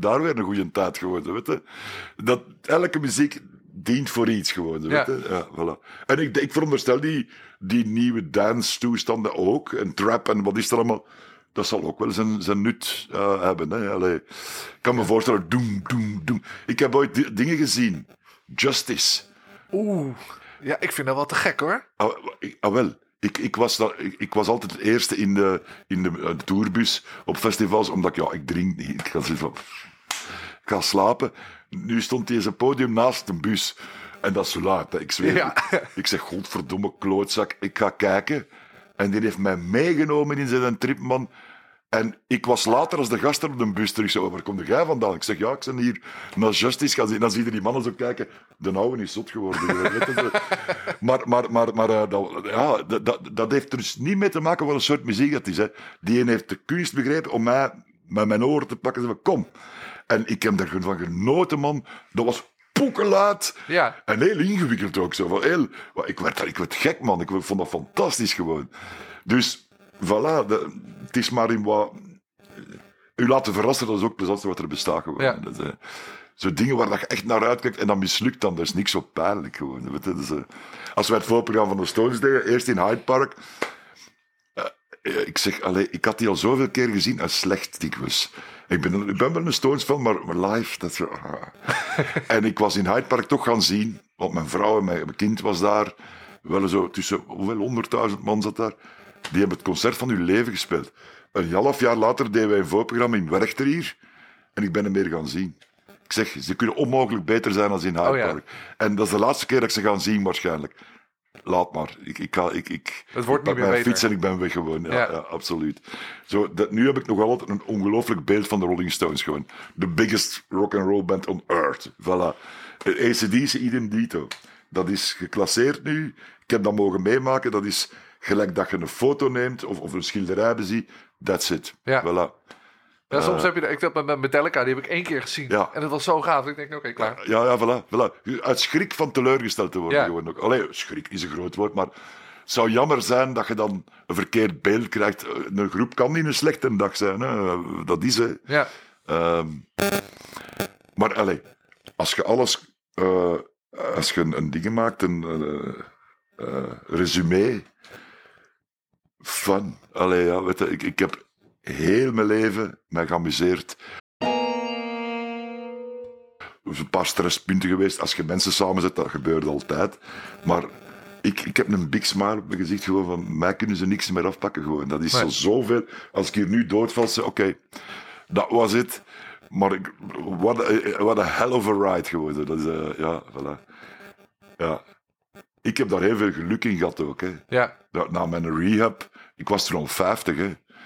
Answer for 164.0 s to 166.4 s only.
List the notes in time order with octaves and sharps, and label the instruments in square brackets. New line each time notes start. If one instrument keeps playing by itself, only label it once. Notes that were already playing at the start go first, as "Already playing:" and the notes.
[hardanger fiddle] A#3 [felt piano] B3 [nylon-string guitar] D#5 F5 G#5 [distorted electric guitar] A#5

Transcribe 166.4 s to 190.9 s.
Er zijn een paar stresspunten geweest. Als je mensen samenzet, dat gebeurt altijd. Maar ik, ik heb een big smile op mijn gezicht gewoon van, mij kunnen ze niks meer afpakken gewoon. Dat is Nee. zo zoveel. Als ik hier nu doodval, zeg oké, dat was het. Maar ik, a, what a hell of a ride geworden. Dat is, eh, ja, voilà. Ja. Ik heb daar heel veel geluk in gehad ook. Hè. ja, Na, na mijn rehab, ik was toen al 50, hè.